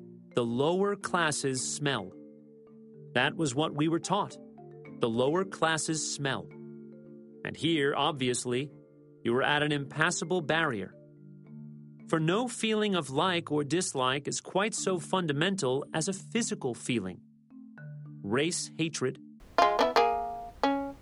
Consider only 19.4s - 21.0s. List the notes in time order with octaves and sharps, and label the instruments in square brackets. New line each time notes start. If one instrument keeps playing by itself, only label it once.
[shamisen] G#3 F4
B3 D4 E4
A#3 G#4
C#4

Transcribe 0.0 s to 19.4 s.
The lower classes smell. That was what we were taught. The lower classes smell. And here, obviously, you were at an impassable barrier. For no feeling of like or dislike is quite so fundamental as a physical feeling. Race hatred